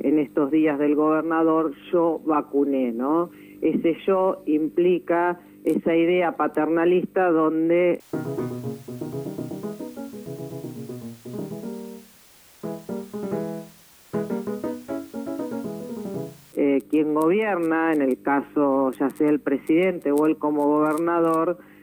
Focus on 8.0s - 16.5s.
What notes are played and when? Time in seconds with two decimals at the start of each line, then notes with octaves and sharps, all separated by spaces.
8.13 B2 D#3
8.25 C#3 E3
8.37 B2 D#3
8.50 B2
8.63 A#2 C#3
8.88 B2
9.01 B2 D#3
9.12 C#3 E3
9.25 D#3 G3
9.38 B2 D#3
9.51 D#3 G3
9.63 E3 G#3
9.79 B3 D#4
9.97 A#3 C#4
10.13 G#3 B3
10.26 C#3 E3
10.38 C#3 E3
10.50 C#3 E3
10.63 B2 D#3
10.75 A#2 C#3
10.89 B2
11.01 A#2
11.25 B2
11.33 G#3
11.38 D#3 G3
11.51 E3 G#3
11.63 G3 A#3
12.63 E3 G#3
12.89 G3 A#3
13.13 G#3
13.23 G3
13.31 E3 G#3
14.13 E3 G#3
14.30 G3 A#3
14.47 G#3 B3
14.64 B3 D#4
14.88 C#4 E4
15.14 A#3 C#4
15.26 C#4 E4
15.39 B3 D#4
15.51 A#3 C#4
15.64 E3 G#3
15.80 B3
15.89 A#3
15.96 G#3
16.05 G3
16.14 C#3 E3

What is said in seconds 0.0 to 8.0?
en estos días del gobernador, yo vacuné, ¿no? Ese yo implica esa idea paternalista donde